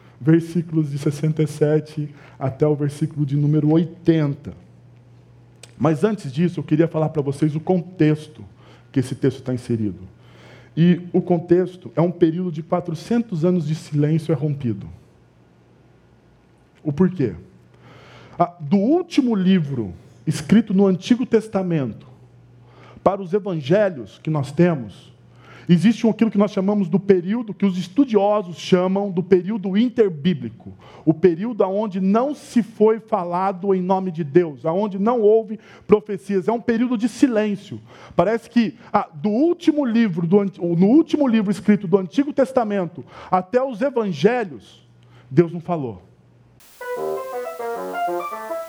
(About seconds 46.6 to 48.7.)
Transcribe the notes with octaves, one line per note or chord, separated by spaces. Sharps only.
B4
D#2
C5
B3
E5
A#3
F#2
F5
F3
D6
A3
E4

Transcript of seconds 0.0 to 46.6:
versículos de 67 até o versículo de número 80. Mas antes disso, eu queria falar para vocês o contexto que esse texto está inserido. E o contexto é um período de 400 anos de silêncio é rompido. O porquê? Do último livro escrito no Antigo Testamento para os evangelhos que nós temos, existe aquilo que nós chamamos do período, que os estudiosos chamam do período interbíblico. O período onde não se foi falado em nome de Deus, onde não houve profecias. É um período de silêncio. Parece que ah, do último livro, do, no último livro escrito do Antigo Testamento até os evangelhos, Deus não falou.